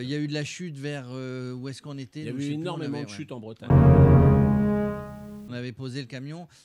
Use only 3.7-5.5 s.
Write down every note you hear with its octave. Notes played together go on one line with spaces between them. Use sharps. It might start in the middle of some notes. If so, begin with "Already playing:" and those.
Already playing: F1 D#2 C#3 A#3
G#3